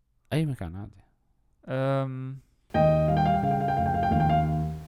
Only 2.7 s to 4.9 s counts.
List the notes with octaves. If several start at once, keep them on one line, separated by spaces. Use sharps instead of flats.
D#2 D#5 G5
G3 F5
G5
F5
G5
C#3 F5
G5
F5
G5
F1 F5
G5
F5
G5
D#2 F5
G5
F5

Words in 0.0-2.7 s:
أي مكان عادي. أم